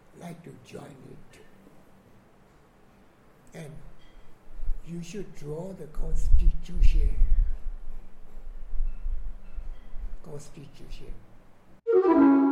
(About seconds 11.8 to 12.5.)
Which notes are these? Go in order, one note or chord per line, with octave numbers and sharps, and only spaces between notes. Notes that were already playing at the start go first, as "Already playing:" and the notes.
A#4
F#4
G4
E4
C#4